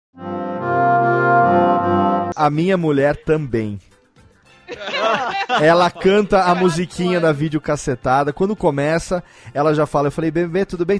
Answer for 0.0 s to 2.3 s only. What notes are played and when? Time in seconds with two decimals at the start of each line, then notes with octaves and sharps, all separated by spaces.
0.16 G2 F3 C4
0.56 C3 A#3 F4
0.98 C3 A#3 F4
1.39 G2 F3 C4
1.80 G2 F3 C4